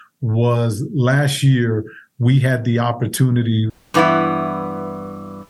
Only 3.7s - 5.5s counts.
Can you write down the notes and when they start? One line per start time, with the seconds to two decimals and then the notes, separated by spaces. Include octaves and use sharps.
3.94 G2 E3 B3 E4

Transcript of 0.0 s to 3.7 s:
was last year we had the opportunity.